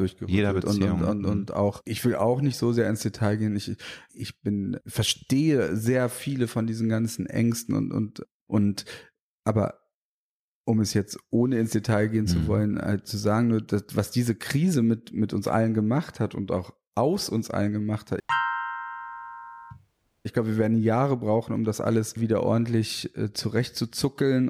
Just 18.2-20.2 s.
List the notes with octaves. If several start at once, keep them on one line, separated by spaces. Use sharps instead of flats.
A#5 C6 E6 F6 G6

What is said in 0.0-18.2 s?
durchgerüttelt. Jeder Beziehung. Und, und, und, und auch, ich will auch nicht so sehr ins Detail gehen. Ich, ich bin, verstehe sehr viele von diesen ganzen Ängsten und, und, und, aber um es jetzt ohne ins Detail gehen mhm. zu wollen, halt zu sagen, nur, dass, was diese Krise mit, mit uns allen gemacht hat und auch aus uns allen gemacht hat.